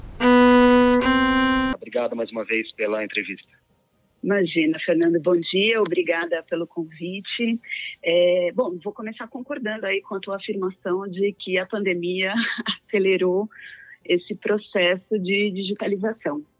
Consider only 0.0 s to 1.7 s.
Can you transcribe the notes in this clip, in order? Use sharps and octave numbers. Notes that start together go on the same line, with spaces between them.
B3
C4